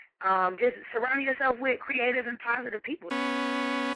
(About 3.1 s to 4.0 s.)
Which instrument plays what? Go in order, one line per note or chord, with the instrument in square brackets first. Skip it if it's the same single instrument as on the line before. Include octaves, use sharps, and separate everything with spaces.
[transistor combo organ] B3 C#4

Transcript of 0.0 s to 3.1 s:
um, just surround yourself with creative and positive people.